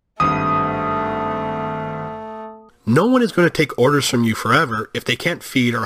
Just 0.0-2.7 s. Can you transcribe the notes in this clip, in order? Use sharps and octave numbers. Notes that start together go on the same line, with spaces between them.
G#1 G2 A3 D#6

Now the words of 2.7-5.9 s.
No one is going to take orders from you forever if they can't feed or